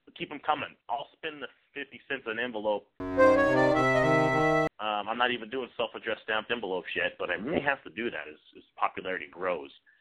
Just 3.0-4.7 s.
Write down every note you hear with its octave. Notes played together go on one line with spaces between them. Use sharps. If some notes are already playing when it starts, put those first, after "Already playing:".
Already playing: F#2
D#3 C5
C#5
C3
D5
C3 E5
D#5
D#3 E5
D#3